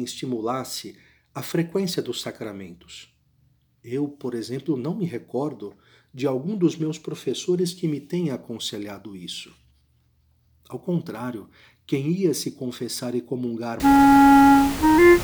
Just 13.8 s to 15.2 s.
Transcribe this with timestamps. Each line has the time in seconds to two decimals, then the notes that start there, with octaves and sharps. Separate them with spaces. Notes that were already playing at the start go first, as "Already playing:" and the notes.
13.83 C#4
14.82 D#4
14.98 F4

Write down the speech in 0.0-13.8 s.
estimulasse a frequência dos sacramentos. Eu, por exemplo, não me recordo de algum dos meus professores que me tenha aconselhado isso. Ao contrário, quem ia se confessar e comungar